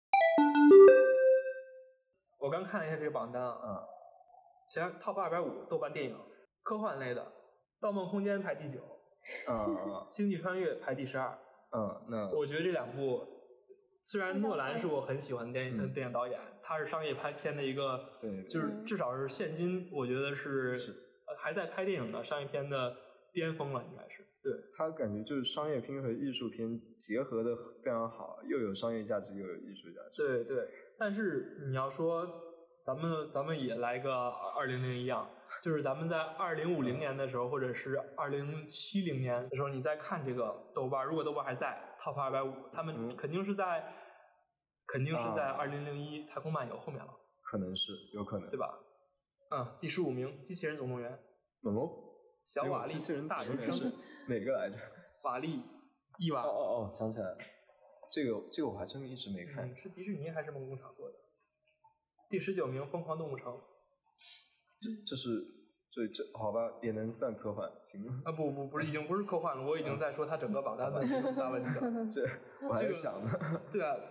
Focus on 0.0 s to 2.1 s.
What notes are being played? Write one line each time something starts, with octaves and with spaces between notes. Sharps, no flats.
G5
E5
D4
D4
G4
C5